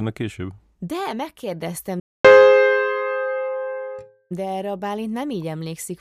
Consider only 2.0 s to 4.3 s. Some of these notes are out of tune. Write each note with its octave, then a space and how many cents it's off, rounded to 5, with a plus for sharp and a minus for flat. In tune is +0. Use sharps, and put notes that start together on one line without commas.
G#4 +0 C5 +0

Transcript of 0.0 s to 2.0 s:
meg később? De, megkérdeztem,